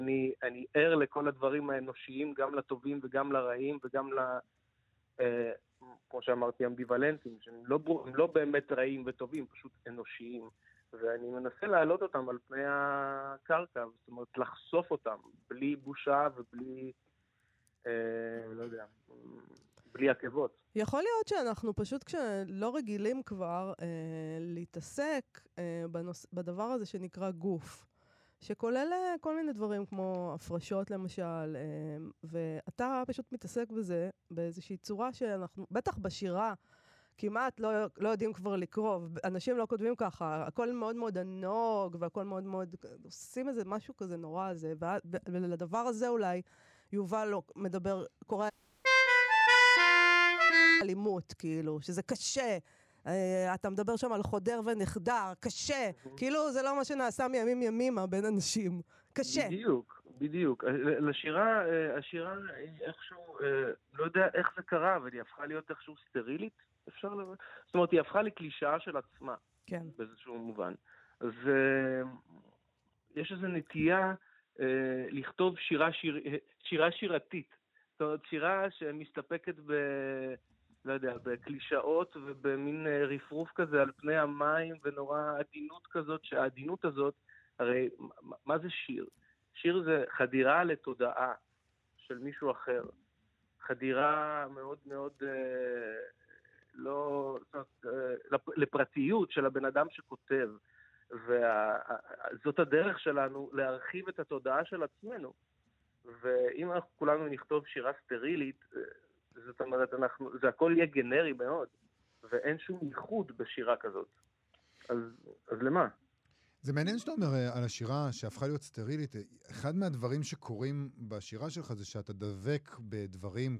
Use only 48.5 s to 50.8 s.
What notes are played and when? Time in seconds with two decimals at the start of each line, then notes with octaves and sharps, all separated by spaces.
48.86 C5
49.07 B4
49.30 A5
49.48 B4
49.77 F4
50.39 E5
50.51 E4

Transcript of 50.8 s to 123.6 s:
אלימות, כאילו, שזה קשה. Uh, אתה מדבר שם על חודר ונחדר, קשה. כאילו זה לא מה שנעשה מימים ימימה בין אנשים. קשה. בדיוק, בדיוק. לשירה, אה, השירה איכשהו, אה, לא יודע איך זה קרה, אבל היא הפכה להיות איכשהו סטרילית. אפשר ל... זאת אומרת, היא הפכה לקלישאה של עצמה. כן. באיזשהו מובן. אז יש איזו נטייה uh, לכתוב שירה, שיר, שירה שירתית. זאת אומרת, שירה שמסתפקת ב... לא יודע, בקלישאות ובמין uh, רפרוף כזה על פני המים ונורא עדינות כזאת, שהעדינות הזאת, הרי מה זה שיר? שיר זה חדירה לתודעה של מישהו אחר. חדירה מאוד מאוד uh, לא, זאת, אה, לפרטיות של הבן אדם שכותב. וזאת הדרך שלנו להרחיב את התודעה של עצמנו. ואם אנחנו כולנו נכתוב שירה סטרילית, אה, זאת אומרת, אנחנו, זה הכל יהיה גנרי מאוד, ואין שום ייחוד בשירה כזאת. אז, אז למה? זה מעניין שאתה אומר אה, על השירה שהפכה להיות סטרילית. אחד מהדברים שקורים בשירה שלך זה שאתה דבק בדברים